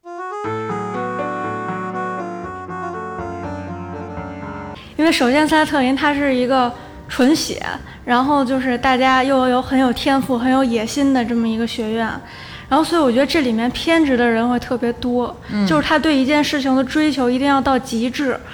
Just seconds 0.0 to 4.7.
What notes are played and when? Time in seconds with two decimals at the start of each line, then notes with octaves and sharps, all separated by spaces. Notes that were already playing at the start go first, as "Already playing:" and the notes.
0.05 F4
0.18 F#4
0.31 G#4
0.44 A2 A4
0.69 F#3 G#4
0.94 B3 F#4
1.19 D4
1.43 A2
1.68 F#3
1.93 B3 F#4
2.18 D4 F4
2.43 F#2 F#4
2.68 F3 F#4
2.82 F4
2.93 A3 F#4
3.18 F#2 F4
3.42 F#2 D4
3.67 F3 F4
3.92 A3 D4
4.00 F4
4.07 D4
4.17 F#2
4.42 C#2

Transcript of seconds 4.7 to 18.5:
因为首先斯莱特林他是一个纯血，然后就是大家又有很有天赋、很有野心的这么一个学院。然后，所以我觉得这里面偏执的人会特别多，就是他对一件事情的追求一定要到极致，